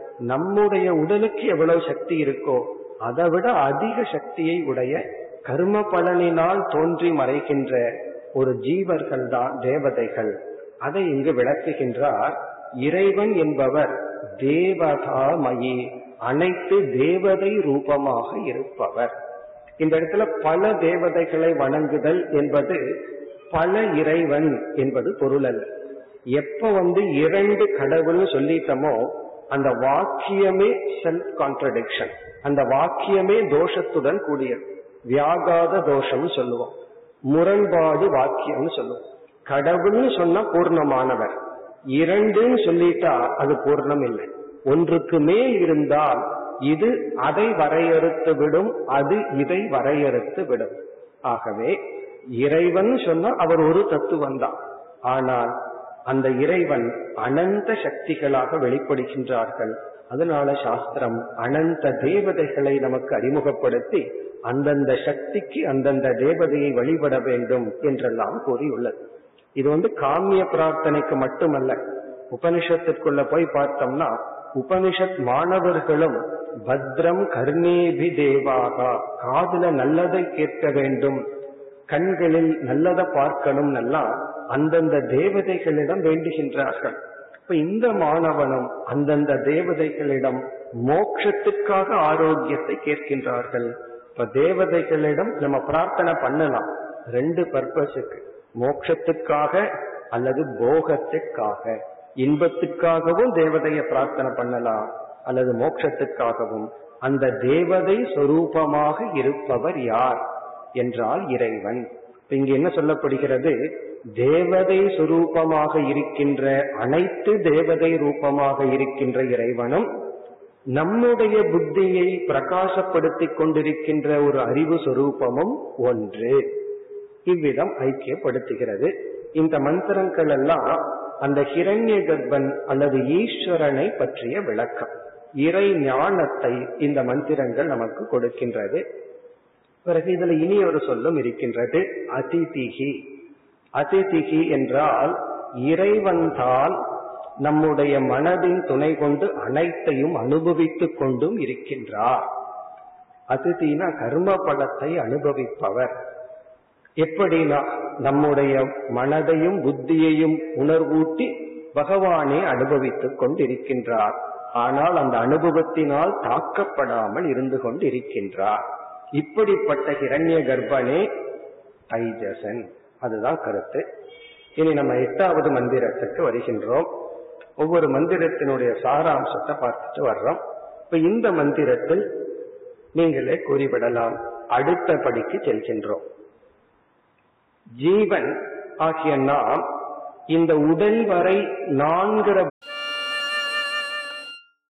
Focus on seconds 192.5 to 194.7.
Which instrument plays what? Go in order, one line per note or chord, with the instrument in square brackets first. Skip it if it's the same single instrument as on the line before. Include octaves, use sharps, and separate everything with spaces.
[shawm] D5 [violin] F6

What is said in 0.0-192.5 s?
நம்முடைய உடலுக்கு எவ்வளவு சக்தி இருக்கோ அதை விட அதிக சக்தியை உடைய கர்ம பலனினால் தோன்றி மறைகின்ற ஒரு ஜீவர்கள் தான் தேவதைகள். அதை இங்கு விளக்குகின்றார் இறைவன் என்பவர் தேவதாமயி அனைத்து தேவதை ரூபமாக இருப்பவர். இந்த இடத்துல பல தேவதைகளை வணங்குதல் என்பது பல இறைவன் என்பது பொருள் அல்ல எப்ப வந்து இரண்டு கடவுள்னு சொல்லிட்டோமோ அந்த வாக்கியமே செல்ஃப் கான்ட்ரடிக்ஷன் அந்த வாக்கியமே தோஷத்துடன் கூடியது. வியாகாத தோஷம் சொல்லுவோம். முரண்பாடு வாக்கியம்னு சொல்லுவோம். கடவுள்னு சொன்னா பூர்ணமானவர். இரண்டுன்னு சொல்லிட்டா அது பூர்ணம் இல்லை ஒன்றுக்கு மேல் இருந்தால் இது அதை வரையறுத்து விடும் அது இதை வரையறுத்து விடும். ஆகவே இறைவன் சொன்னா அவர் ஒரு தத்துவம் தான். ஆனால் அந்த இறைவன் அனந்த சக்திகளாக வெளிப்படுகின்றார்கள். அதனால சாஸ்திரம் அனந்த தேவதைகளை நமக்கு அறிமுகப்படுத்தி அந்தந்த சக்திக்கு அந்தந்த தேவதையை வழிபட வேண்டும் என்றெல்லாம் கூறியுள்ளது. இது வந்து காமிய பிரார்த்தனைக்கு மட்டுமல்ல. உபனிஷத்திற்குள்ள போய் பார்த்தோம்னா உபனிஷத் மாணவர்களும் பத்ரம் கர்ணேபி தேவாகா காதுல நல்லதை கேட்க வேண்டும் கண்களில் நல்லதை பார்க்கணும் எல்லாம் அந்தந்த தேவதைகளிடம் வேண்டுகின்றார்கள். இப்ப இந்த மாணவனும் அந்தந்த தேவதைகளிடம் மோட்சத்துக்காக ஆரோக்கியத்தை கேட்கின்றார்கள். இப்ப தேவதைகளிடம் நம்ம பிரார்த்தனை பண்ணலாம். ரெண்டு பர்பஸுக்கு மோட்சத்துக்காக அல்லது போகத்துக்காக. இன்பத்துக்காகவும் தேவதைய பிரார்த்தனை பண்ணலாம் அல்லது மோட்சத்துக்காகவும். அந்த தேவதை சொரூபமாக இருப்பவர் யார்? என்றால் இறைவன். இங்க என்ன சொல்லப்படுகிறது? தேவதை சுரூபமாக இருக்கின்ற அனைத்து தேவதை ரூபமாக இருக்கின்ற இறைவனும் நம்முடைய புத்தியை பிரகாசப்படுத்திக் கொண்டிருக்கின்ற ஒரு அறிவு சுரூபமும் ஒன்று. இவ்விதம் ஐக்கியப்படுத்துகிறது. இந்த மந்திரங்கள் எல்லாம் அந்த ஹிரண்ய கர்ப்பன் அல்லது ஈஸ்வரனை பற்றிய விளக்கம். இறை ஞானத்தை இந்த மந்திரங்கள் நமக்கு கொடுக்கின்றது. பிறகு இதுல இனி ஒரு சொல்லும் இருக்கின்றது அதிதிகி அதிதிகி என்றால் இறைவன்தான் நம்முடைய மனதின் துணை கொண்டு அனைத்தையும் அனுபவித்துக் கொண்டும் இருக்கின்றார். அதிதினா கர்ம பலத்தை அனுபவிப்பவர் எப்படினா நம்முடைய மனதையும் புத்தியையும் உணர்வூட்டி பகவானே அனுபவித்துக் கொண்டிருக்கின்றார். ஆனால் அந்த அனுபவத்தினால் தாக்கப்படாமல் இருந்து கொண்டிருக்கின்றார். இப்படிப்பட்ட ஹிரண்ய கர்ப்பனே தைஜசன். அதுதான் கருத்து. இனி நம்ம எட்டாவது மந்திரத்துக்கு வருகின்றோம். ஒவ்வொரு மந்திரத்தினுடைய சாராம்சத்தை பார்த்துட்டு வர்றோம். இப்ப இந்த மந்திரத்தில் நீங்களே கூறிவிடலாம் அடுத்த படிக்கு செல்கின்றோம். ஜீவன் ஆகிய நாம் இந்த உடல் வரை நான்கிற